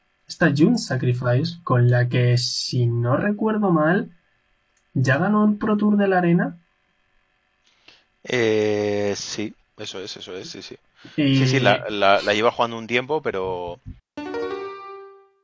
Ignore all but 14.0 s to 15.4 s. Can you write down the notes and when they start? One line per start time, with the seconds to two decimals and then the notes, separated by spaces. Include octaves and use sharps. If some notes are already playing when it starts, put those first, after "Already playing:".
14.17 D4
14.26 F#4
14.34 A#4
14.42 F#4
14.50 G4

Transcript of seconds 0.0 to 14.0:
esta June Sacrifice, con la que, si no recuerdo mal, ya ganó el Pro Tour de la Arena. Eh, sí, eso es, eso es, sí, sí. Sí, sí, la, la, lleva jugando un tiempo, pero